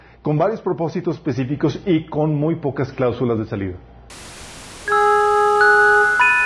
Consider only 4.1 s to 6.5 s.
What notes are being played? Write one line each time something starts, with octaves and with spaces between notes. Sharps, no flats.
G#4 E6 G#6
F#6
B5 A6 D#7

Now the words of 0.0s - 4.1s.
con varios propósitos específicos y con muy pocas cláusulas de salida.